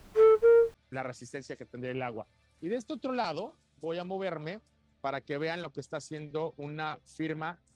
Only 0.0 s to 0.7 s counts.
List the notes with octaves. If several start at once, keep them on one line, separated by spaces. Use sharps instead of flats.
A4
A#4